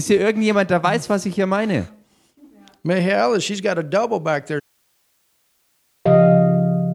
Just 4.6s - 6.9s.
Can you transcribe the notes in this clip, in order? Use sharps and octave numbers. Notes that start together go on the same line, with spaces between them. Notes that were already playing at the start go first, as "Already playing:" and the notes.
C#3 F3 G4 D#5 F5